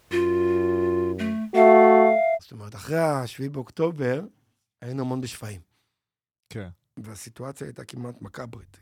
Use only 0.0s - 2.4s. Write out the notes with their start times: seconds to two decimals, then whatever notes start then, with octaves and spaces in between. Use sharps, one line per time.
0.12 F#2 F4
1.19 A3
1.55 A3 F#4 E5 F5